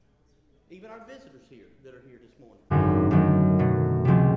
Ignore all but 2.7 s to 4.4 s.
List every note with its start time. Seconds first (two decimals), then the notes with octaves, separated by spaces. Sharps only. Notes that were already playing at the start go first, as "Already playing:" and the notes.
Already playing: G#1 F#2 D3 C4
3.11 F#2 D#3 F#3 A3
3.59 B2 F#3 A3
4.05 C#2 C3 F3 G#3 C4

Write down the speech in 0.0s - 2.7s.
Even our visitors here that are here this morning.